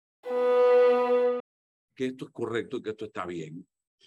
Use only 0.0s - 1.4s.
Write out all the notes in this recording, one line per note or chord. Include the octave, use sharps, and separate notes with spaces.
B3 B4